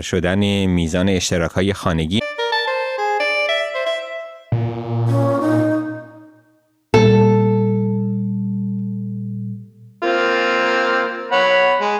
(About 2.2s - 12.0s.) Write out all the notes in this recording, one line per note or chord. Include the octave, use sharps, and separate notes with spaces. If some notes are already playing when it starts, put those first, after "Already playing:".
D5
A#4
A5
C5
G#4
D5
E5
C5
E5
A#2
C#4
D#4
A#2 G3 A4
A#3 C4 F4
C#5 F#5 B5
G#3